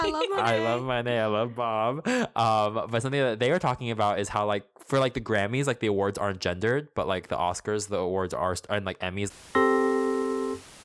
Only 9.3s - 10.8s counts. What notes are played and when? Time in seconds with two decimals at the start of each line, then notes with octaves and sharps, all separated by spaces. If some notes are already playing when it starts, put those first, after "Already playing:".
9.55 C4 G4 A4 C6 E6 A#6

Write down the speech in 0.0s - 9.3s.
I love Monet. I love my name. I love Bob. Um, but something that they were talking about is how like for like the Grammys, like the awards aren't gendered, but like the Oscars, the awards are and like Emmys,